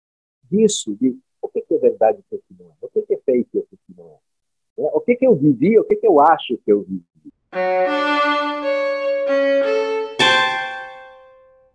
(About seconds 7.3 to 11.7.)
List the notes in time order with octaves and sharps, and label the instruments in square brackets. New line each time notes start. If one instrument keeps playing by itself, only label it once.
[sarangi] F#3
D4
C#5
C#4
A4
[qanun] C5 G5 A5 C#6